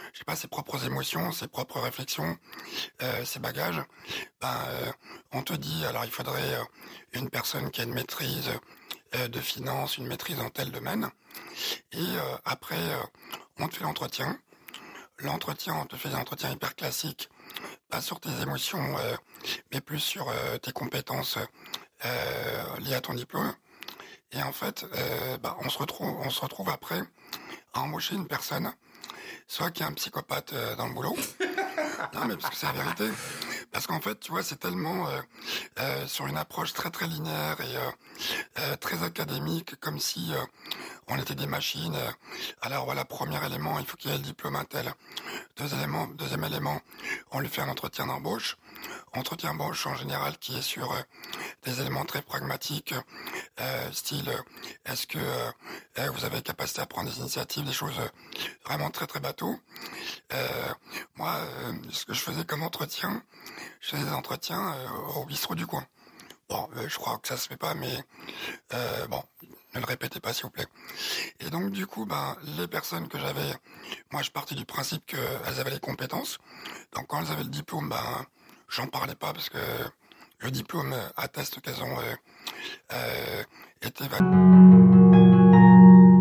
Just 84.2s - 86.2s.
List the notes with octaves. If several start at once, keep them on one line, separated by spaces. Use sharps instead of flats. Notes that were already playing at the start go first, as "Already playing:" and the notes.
Already playing: C#3 F#3 F#5
F#2
C#3 F#3
A#2
F#3
A#2 G#5
F#3
A#2 A#5